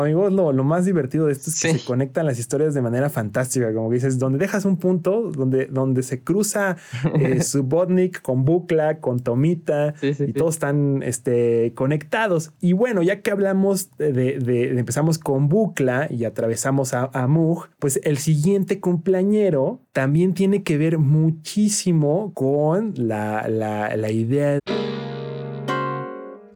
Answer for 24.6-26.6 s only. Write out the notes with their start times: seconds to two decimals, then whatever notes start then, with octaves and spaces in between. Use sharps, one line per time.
24.67 C#2 G3 G#3 A#3
25.68 C#4 F#4 C5